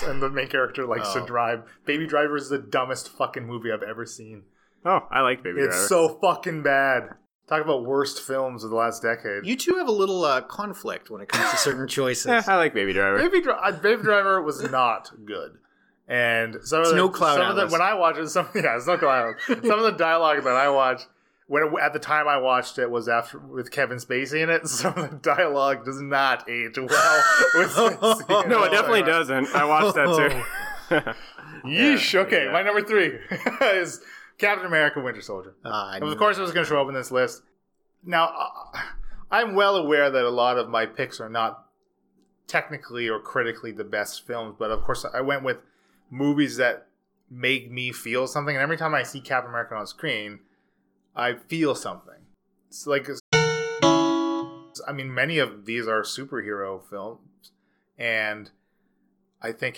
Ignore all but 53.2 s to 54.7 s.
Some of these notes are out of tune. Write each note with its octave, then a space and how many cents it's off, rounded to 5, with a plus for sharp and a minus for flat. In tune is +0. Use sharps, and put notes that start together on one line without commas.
A#4 -40 F#5 -10
C#4 +10 E4 +0